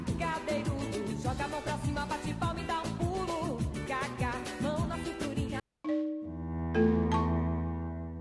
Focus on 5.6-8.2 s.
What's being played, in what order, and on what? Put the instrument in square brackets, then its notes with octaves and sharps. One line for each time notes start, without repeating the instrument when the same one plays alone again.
[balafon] D#4 D5
[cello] E2
[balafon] A3 F4 A4
A5 C#6